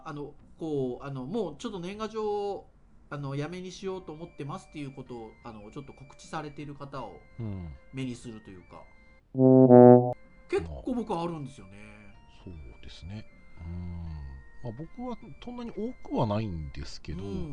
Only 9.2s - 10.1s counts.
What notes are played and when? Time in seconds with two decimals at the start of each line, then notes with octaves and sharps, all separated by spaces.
9.37 C3
9.68 B2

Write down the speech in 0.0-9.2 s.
あのこうあのもうちょっと年賀状をあのやめにしようと思ってますっていうことをあのちょっと告知されている方をうん。目にするというか